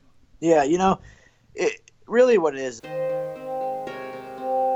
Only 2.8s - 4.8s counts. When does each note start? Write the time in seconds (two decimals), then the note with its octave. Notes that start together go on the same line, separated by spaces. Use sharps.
2.83 D#3 C5 D#5
3.09 D#3
3.36 C4
3.61 G#3
3.87 C3 A#4 C#5
4.13 C3
4.38 C4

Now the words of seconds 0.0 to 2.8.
Yeah, you know, it really what it is.